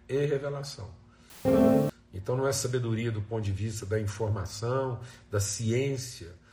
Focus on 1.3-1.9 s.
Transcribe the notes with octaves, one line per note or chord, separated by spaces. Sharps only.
D3 A3 A#3 C4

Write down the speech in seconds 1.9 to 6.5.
Então não é sabedoria do ponto de vista da informação, da ciência,